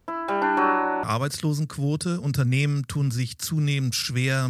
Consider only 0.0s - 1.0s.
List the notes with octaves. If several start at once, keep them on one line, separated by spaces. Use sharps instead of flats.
E4
G3
D4
F#3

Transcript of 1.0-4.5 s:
Arbeitslosenquote. Unternehmen tun sich zunehmend schwer,